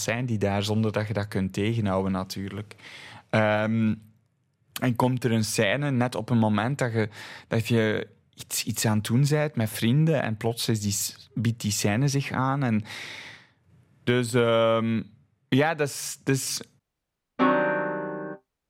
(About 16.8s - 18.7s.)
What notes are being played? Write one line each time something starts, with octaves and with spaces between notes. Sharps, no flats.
D#3 F#3 G3 C4 D4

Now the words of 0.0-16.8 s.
zijn die daar zonder dat je dat kunt tegenhouden natuurlijk. Ehm, en komt er een scène net op een moment dat je, dat je iets, iets aan het doen bent met vrienden en plots is die, biedt die scène zich aan. En dus ehm, ja, dat is, dat is